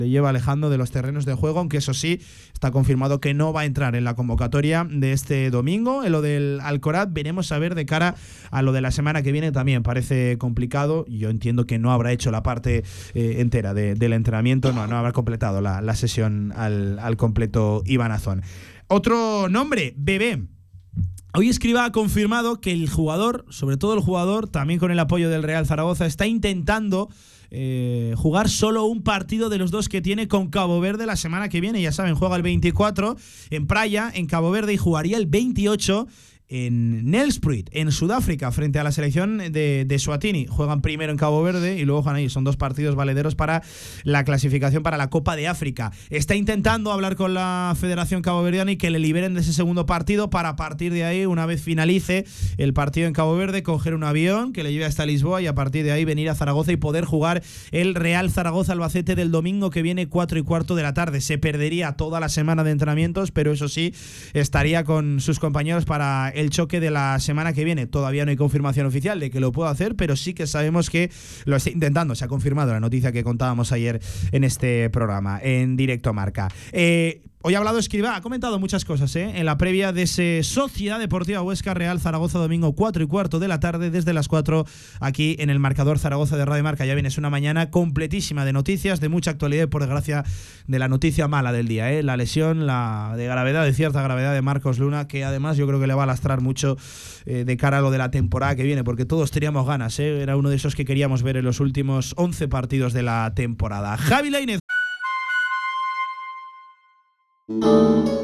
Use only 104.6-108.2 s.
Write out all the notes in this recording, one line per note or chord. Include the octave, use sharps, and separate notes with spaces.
F#6
C6
F#6
C6
A2
D#2 D3 G#3 A3
C#5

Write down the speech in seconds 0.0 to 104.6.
le lleva alejando de los terrenos de juego, aunque eso sí, está confirmado que no va a entrar en la convocatoria de este domingo. En lo del Alcoraz, veremos a ver de cara a lo de la semana que viene también. Parece complicado. Yo entiendo que no habrá hecho la parte eh, entera de, del entrenamiento, no, habrá completado la, sesión al, al, completo Iván Azón. Otro nombre, Bebé. Hoy Escriba ha confirmado que el jugador, sobre todo el jugador, también con el apoyo del Real Zaragoza, está intentando eh, jugar solo un partido de los dos que tiene con Cabo Verde la semana que viene. Ya saben, juega el 24 en Praia, en Cabo Verde, y jugaría el 28 en Nelspruit, en Sudáfrica, frente a la selección de, de Suatini. Juegan primero en Cabo Verde y luego juegan ahí. Son dos partidos valederos para la clasificación para la Copa de África. Está intentando hablar con la Federación Caboverdiana y que le liberen de ese segundo partido para a partir de ahí, una vez finalice el partido en Cabo Verde, coger un avión que le lleve hasta Lisboa y a partir de ahí venir a Zaragoza y poder jugar el Real Zaragoza Albacete del domingo que viene 4 y cuarto de la tarde. Se perdería toda la semana de entrenamientos, pero eso sí, estaría con sus compañeros para choque de la semana que viene. Todavía no hay confirmación oficial de que lo pueda hacer, pero sí que sabemos que lo está intentando. Se ha confirmado la noticia que contábamos ayer en este programa, en directo marca. Eh, Hoy ha hablado Escriba, ha comentado muchas cosas ¿eh? en la previa de ese Sociedad Deportiva Huesca Real Zaragoza domingo 4 y cuarto de la tarde desde las 4 aquí en el marcador Zaragoza de Radio Marca. Ya viene, es una mañana completísima de noticias, de mucha actualidad y por desgracia de la noticia mala del día, ¿eh? la lesión, la de gravedad, de cierta gravedad de Marcos Luna, que además yo creo que le va a lastrar mucho eh, de cara a lo de la temporada que viene, porque todos teníamos ganas, ¿eh? era uno de esos que queríamos ver en los últimos 11 partidos de la temporada. Javi Lainez,